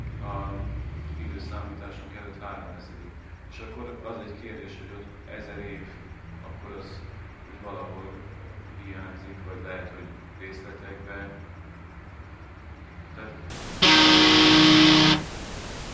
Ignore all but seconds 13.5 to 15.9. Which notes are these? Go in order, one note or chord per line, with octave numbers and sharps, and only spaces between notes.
D#3 F#3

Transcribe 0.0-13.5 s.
a időszámításunk előtt 3000 És akkor az egy kérdés, hogy ott ezer év, akkor az valahol hiányzik, vagy lehet, hogy részletekben. Tehát